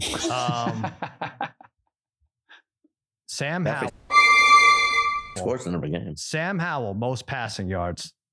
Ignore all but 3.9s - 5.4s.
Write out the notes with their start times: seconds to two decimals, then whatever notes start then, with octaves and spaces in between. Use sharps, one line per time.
4.12 D6 C7